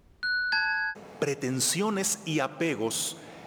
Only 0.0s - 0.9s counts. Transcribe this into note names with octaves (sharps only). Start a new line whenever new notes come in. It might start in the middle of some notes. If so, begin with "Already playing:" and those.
F#6
A5 G#6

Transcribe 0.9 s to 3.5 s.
pretensiones y apegos